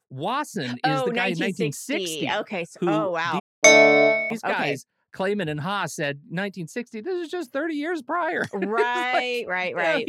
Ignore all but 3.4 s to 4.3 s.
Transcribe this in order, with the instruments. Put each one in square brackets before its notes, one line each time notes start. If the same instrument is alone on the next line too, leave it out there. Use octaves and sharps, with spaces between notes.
[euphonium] D3 [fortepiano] A3 [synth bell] D#5 E5 [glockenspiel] C#7